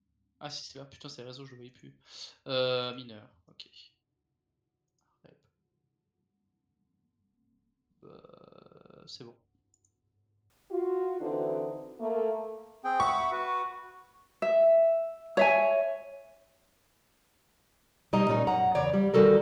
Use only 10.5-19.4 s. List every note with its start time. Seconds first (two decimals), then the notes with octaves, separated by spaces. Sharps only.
10.71 F4 F#4
11.20 D3 E3 C4 D#4 F#4
12.00 A3 A#3
12.84 C4 G#4 G5
13.00 E5 F#5 B5 C#6
13.32 F#4 B4
14.42 E5
15.37 C#5 E5 G#5
18.13 B2 G3 D#4 D#5 A#5
18.29 A#2 C#4 D#4
18.47 F#2 F#5 A#5
18.75 E2 C#3 C#5 D5
18.94 G3
19.14 D#3 G3 F#4 A4 A#4